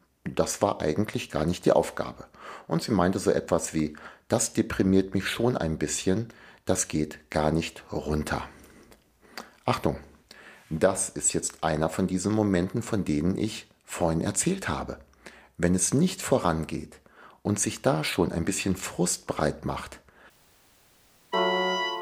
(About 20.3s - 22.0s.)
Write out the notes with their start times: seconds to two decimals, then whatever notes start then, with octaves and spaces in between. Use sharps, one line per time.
21.33 F#3 A3 F4 B5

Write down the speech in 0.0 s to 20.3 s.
Das war eigentlich gar nicht die Aufgabe. Und sie meinte so etwas wie, das deprimiert mich schon ein bisschen, das geht gar nicht runter. Achtung, das ist jetzt einer von diesen Momenten, von denen ich vorhin erzählt habe. Wenn es nicht vorangeht und sich da schon ein bisschen Frust breit macht,